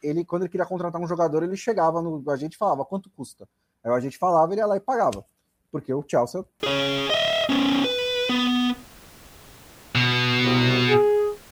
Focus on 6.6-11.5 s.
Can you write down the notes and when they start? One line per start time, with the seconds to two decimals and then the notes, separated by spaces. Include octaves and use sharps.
6.63 G#4 C#5
7.10 D#5 E5
7.49 B3 C#4
7.84 B4
8.29 B3
9.95 B2
10.44 C2 C3
10.89 G#4